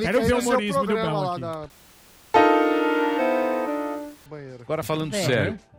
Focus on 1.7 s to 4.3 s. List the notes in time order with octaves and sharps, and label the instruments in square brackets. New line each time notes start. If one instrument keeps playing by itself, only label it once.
[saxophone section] D4 A#4 [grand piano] D#4 F4 A4
[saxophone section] B3 E4 C5
D4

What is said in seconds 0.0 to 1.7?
Quero ver o humorismo do Bão.